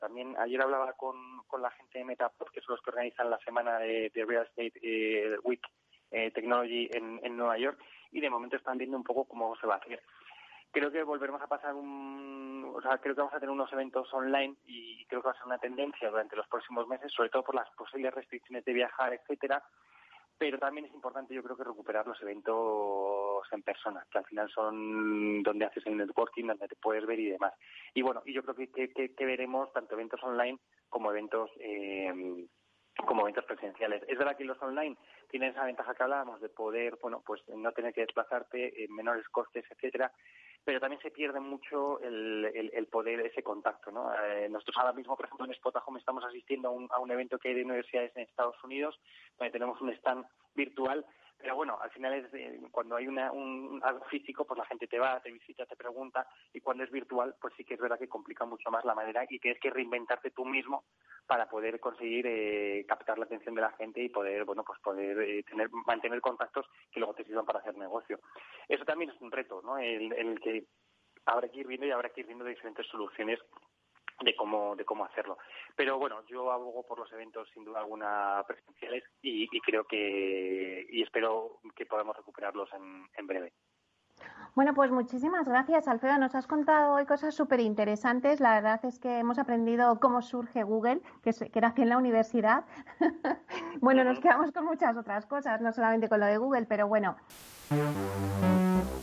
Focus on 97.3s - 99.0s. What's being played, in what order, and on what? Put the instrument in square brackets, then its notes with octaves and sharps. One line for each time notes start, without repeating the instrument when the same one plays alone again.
[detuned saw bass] D3
G2
[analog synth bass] F#3
[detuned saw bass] C2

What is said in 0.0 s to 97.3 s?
También ayer hablaba con, con la gente de Metapod que son los que organizan la semana de, Real Estate eh, Week eh, Technology en, en Nueva York y de momento están viendo un poco cómo se va a hacer creo que volveremos a pasar un, o sea, creo que vamos a tener unos eventos online y creo que va a ser una tendencia durante los próximos meses, sobre todo por las posibles restricciones de viajar, etcétera. Pero también es importante, yo creo que recuperar los eventos en persona, que al final son donde haces el networking, donde te puedes ver y demás. Y bueno, y yo creo que, que, veremos tanto eventos online como eventos eh, como eventos presenciales. Es verdad que los online tienen esa ventaja que hablábamos de poder, bueno, pues no tener que desplazarte, en menores costes, etcétera, pero también se pierde mucho el, el, poder, ese contacto. ¿no? Eh, nosotros ahora mismo, por ejemplo, en Spotahome estamos asistiendo a un, a un evento que hay de universidades en Estados Unidos, donde tenemos un stand virtual, pero bueno, al final es eh, cuando hay una, un, algo físico, pues la gente te va, te visita, te pregunta, y cuando es virtual, pues sí que es verdad que complica mucho más la manera y tienes que reinventarte tú mismo para poder conseguir eh, captar la atención de la gente y poder, bueno, pues poder eh, tener, mantener contactos que luego te sirvan para hacer negocio. Eso también es un reto, ¿no? El, el que habrá que ir viendo y habrá que ir viendo diferentes soluciones de cómo de cómo hacerlo. Pero bueno, yo abogo por los eventos sin duda alguna presenciales y, creo que y espero que podamos recuperarlos en, en breve. Bueno, pues muchísimas gracias, Alfredo. Nos has contado hoy cosas súper interesantes. La verdad es que hemos aprendido cómo surge Google, que, que era aquí en la universidad. bueno, nos quedamos con muchas otras cosas, no solamente con lo de Google, pero bueno,